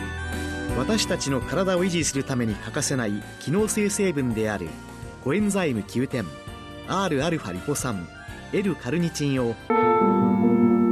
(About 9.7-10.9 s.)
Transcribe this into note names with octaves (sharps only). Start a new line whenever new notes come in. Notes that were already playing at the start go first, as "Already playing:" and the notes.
Already playing: A#3 A4
A#2
G3
A#2
A#3
A#2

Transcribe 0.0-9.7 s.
私たちの体を維持するために欠かせない機能性成分である コエンザイム Q10 Rα リポ酸 L カルニチンを